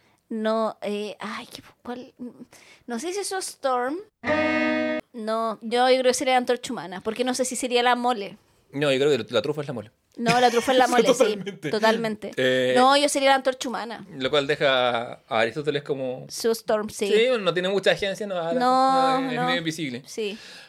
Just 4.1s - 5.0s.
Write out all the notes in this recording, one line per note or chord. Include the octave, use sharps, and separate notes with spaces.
B3 D#4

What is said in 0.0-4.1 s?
No, eh, ay, ¿qué- ¿cuál? No sé si eso es Storm.